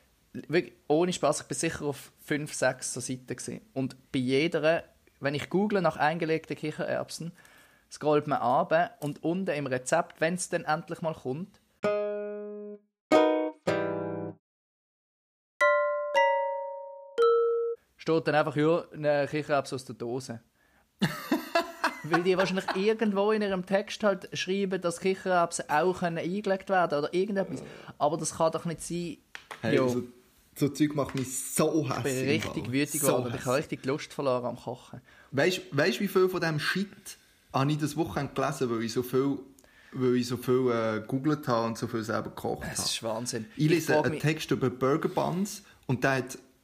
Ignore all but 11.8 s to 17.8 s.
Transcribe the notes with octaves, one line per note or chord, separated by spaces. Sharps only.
G#3
D#4 F#4 G4 A#4 B4
G#2 E3 G3
D5 C6 F6 B6
C#5 A#5 B6
A#4 E6